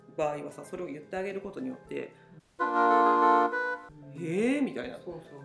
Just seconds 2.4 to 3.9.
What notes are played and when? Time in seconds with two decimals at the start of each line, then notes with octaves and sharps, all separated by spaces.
2.60 A#3 D4 F4 B4
2.75 A#4
2.90 A4
3.05 G#4
3.21 A4
3.52 B4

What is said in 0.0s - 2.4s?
場合はさそれを言ってあげることによって